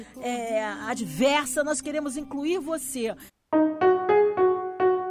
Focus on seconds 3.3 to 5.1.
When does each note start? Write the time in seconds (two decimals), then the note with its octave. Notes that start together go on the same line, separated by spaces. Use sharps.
3.53 D#4
3.81 F#4
4.09 G#4
4.37 F#4
4.80 F#4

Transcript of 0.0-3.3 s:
é, adversa. Nós queremos incluir você,